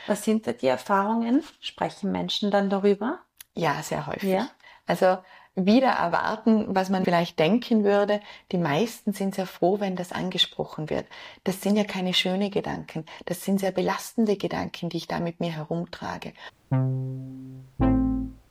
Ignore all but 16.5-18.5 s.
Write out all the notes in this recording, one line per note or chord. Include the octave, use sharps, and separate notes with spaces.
C3
G#1 A2 C4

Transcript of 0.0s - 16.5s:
Was sind da die Erfahrungen? Sprechen Menschen dann darüber? Ja, sehr häufig. Ja? Also wieder erwarten, was man vielleicht denken würde. Die meisten sind sehr froh, wenn das angesprochen wird. Das sind ja keine schönen Gedanken. Das sind sehr belastende Gedanken, die ich da mit mir herumtrage.